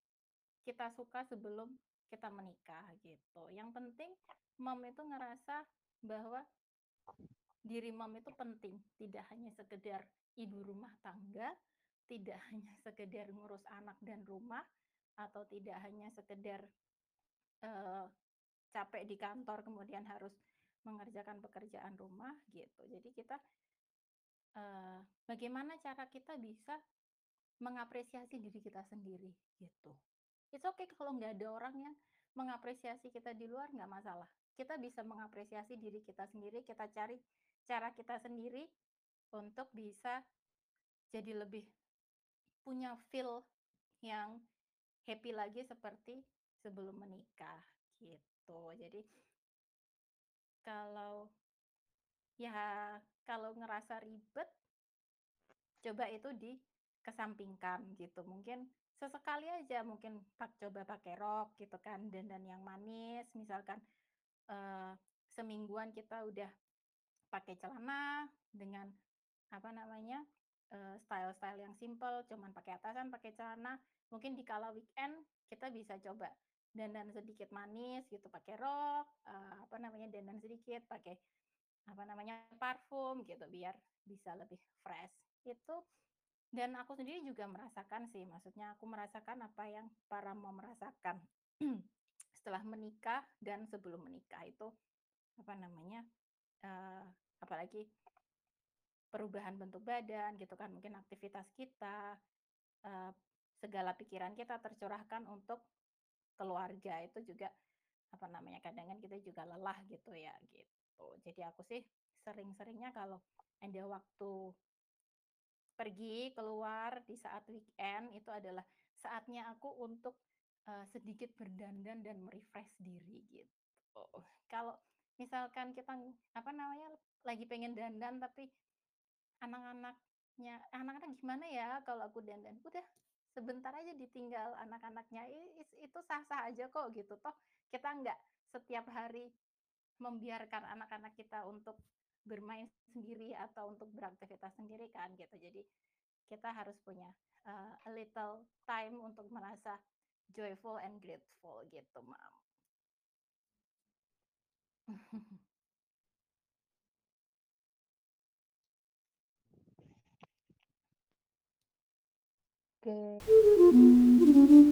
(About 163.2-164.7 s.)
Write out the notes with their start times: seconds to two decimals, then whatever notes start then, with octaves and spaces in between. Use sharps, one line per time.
163.28 A4
163.43 G#4
163.58 F4
163.73 B3
164.20 F4
164.26 D4
164.33 C#4
164.48 D4